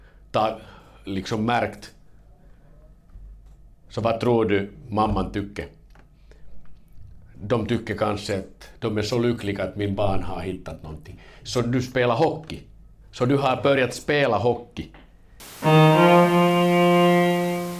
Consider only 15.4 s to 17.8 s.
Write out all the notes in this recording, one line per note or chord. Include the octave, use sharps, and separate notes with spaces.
D#3
F3
F3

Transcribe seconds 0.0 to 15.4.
ta, liksom märkt så vad tror du mamman tycker? De tycker kanske att de är så lyckliga att min barn har hittat någonting. Så du spelar hockey. Så du har börjat spela hockey.